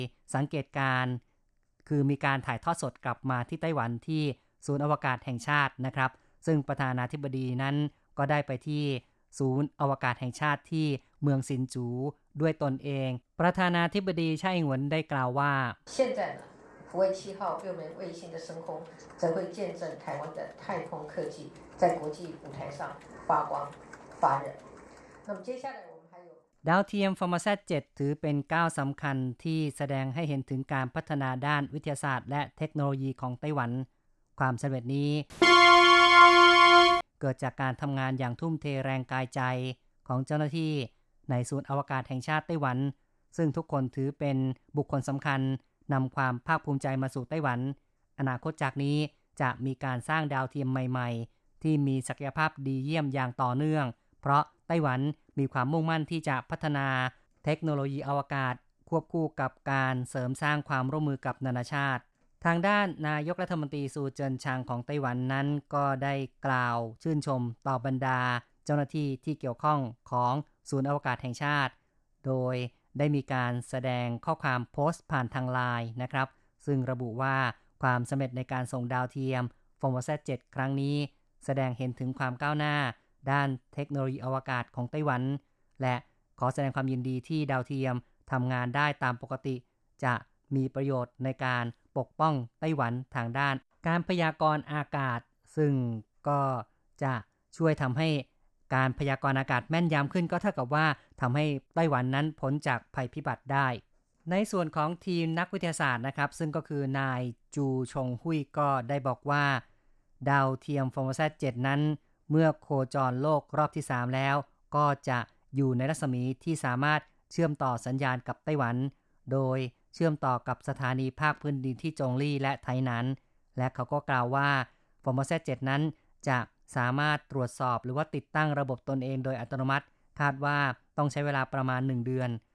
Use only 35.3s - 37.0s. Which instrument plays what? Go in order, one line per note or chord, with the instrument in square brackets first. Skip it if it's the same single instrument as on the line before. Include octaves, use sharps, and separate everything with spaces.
[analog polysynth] F4 F5 C6 C#6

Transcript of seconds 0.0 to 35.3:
สังเกตการคือมีการถ่ายทอดสดกลับมาที่ไต้หวันที่ศูนย์อวกาศแห่งชาตินะครับซึ่งประธานาธิบดีนั้นก็ได้ไปที่ศูนย์อวกาศแห่งชาติที่เมืองซินจูด้วยตนเอง ประธานาธิบดีไช่อิงหวนได้กล่าวว่า现在呢福卫七号六枚卫星的升空，则会见证台湾的太空科技在国际舞台上发光发热。那么接下来我们还有 ดาวเทียมฟอร์มาแซ7ถือเป็นก้าวสำคัญที่แสดงให้เห็นถึงการพัฒนาด้านวิทยาศาสตร์และเทคโนโลยีของไต้หวัน ความสำเร็จนี้